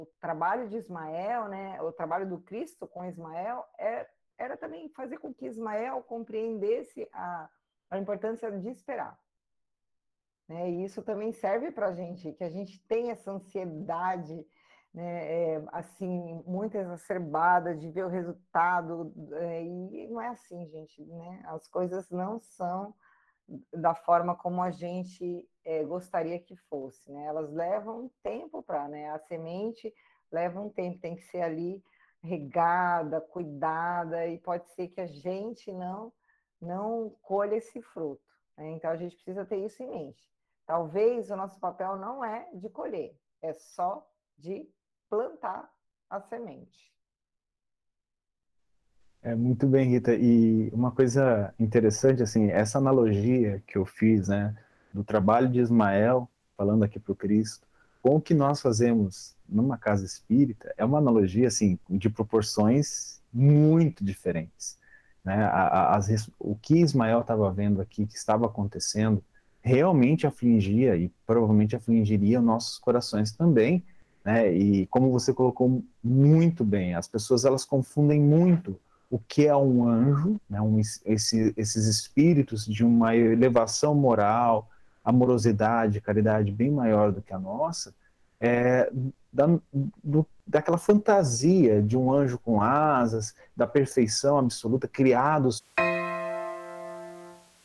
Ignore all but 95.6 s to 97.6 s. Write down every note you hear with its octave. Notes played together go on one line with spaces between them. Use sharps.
F3 E5 C6 A#6 C7 D#7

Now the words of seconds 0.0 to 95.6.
o, trabalho de Ismael, né, o trabalho do Cristo com Ismael, é, era também fazer com que Ismael compreendesse a, a importância de esperar. Né? E isso também serve para a gente, que a gente tem essa ansiedade, né, é, assim, muito exacerbada de ver o resultado, é, e não é assim, gente, né? As coisas não são da forma como a gente é, gostaria que fosse, né? Elas levam tempo para, né? A semente leva um tempo, tem que ser ali regada, cuidada, e pode ser que a gente não não colha esse fruto. Né? Então a gente precisa ter isso em mente. Talvez o nosso papel não é de colher, é só de plantar a semente. É muito bem, Rita. E uma coisa interessante, assim, essa analogia que eu fiz, né, do trabalho de Ismael, falando aqui para o Cristo, com o que nós fazemos numa casa espírita, é uma analogia, assim, de proporções muito diferentes. Né? As, o que Ismael estava vendo aqui, que estava acontecendo, realmente afligia e provavelmente afligiria nossos corações também, né? E como você colocou muito bem, as pessoas elas confundem muito o que é um anjo, né? Um, esse, esses espíritos de uma elevação moral, amorosidade, caridade bem maior do que a nossa, é, da, do, daquela fantasia de um anjo com asas, da perfeição absoluta, criados